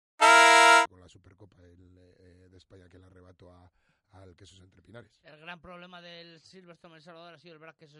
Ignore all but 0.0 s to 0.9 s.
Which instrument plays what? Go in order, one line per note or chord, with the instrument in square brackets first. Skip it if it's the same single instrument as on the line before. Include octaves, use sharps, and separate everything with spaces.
[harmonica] E4 A#4 F5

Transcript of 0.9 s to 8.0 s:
con la Supercopa el, eh, de España que le arrebató a, al Quesos Entre Pinares. ¿El gran problema del Silverstone El Salvador ha sido el Brac Quesos